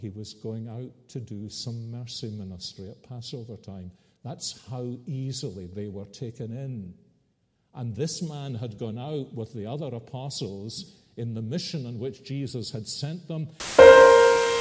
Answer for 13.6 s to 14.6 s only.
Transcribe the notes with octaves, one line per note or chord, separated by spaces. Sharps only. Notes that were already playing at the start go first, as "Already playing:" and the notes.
A#4 C5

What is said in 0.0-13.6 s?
he was going out to do some mercy ministry at Passover time. That's how easily they were taken in. And this man had gone out with the other apostles in the mission in which Jesus had sent them,